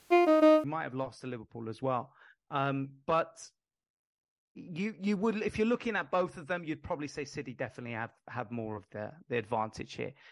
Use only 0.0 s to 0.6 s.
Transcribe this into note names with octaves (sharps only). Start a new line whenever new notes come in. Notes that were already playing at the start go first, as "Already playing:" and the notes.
F4
D#4
D#4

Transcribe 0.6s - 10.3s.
might have lost to Liverpool as well. Um, but you you would if you're looking at both of them, you'd probably say City definitely have have more of the the advantage here.